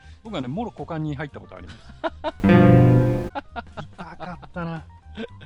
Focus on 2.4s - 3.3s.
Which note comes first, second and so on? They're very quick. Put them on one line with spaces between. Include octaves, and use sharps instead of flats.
G2 F3 B2